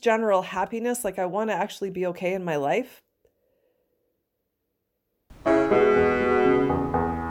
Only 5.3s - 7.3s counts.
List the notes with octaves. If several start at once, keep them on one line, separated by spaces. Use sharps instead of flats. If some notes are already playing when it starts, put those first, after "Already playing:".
C#3 E4
B2 G#3
E2
G#3
C#3
E2
E2